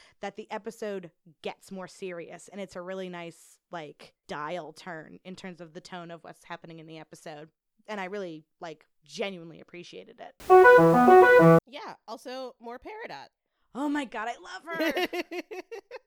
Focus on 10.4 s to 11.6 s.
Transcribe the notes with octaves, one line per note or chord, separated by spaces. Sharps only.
F#4
B4
E3
B3
F#4
B4
E3